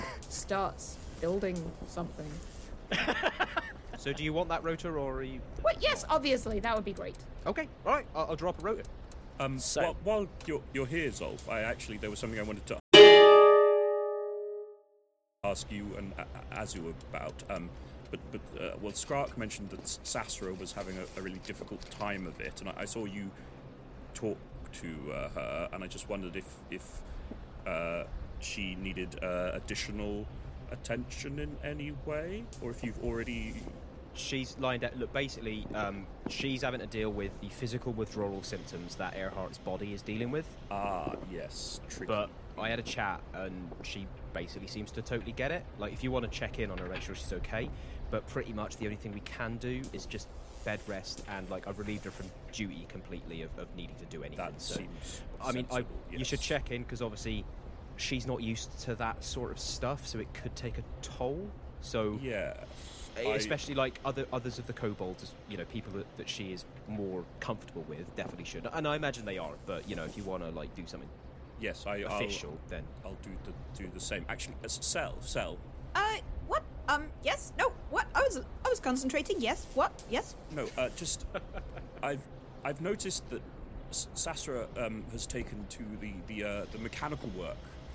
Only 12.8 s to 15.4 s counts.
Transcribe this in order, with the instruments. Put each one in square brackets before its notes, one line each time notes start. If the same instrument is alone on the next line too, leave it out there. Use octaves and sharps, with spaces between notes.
[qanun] G#4 D5 D#5 A5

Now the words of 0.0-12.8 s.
starts building something. so do you want that rota or are you? Well, yes, obviously, that would be great. Okay, all right, I'll, I'll drop a rota. Um, while, while you're, you're here, Zolf, I actually there was something I wanted to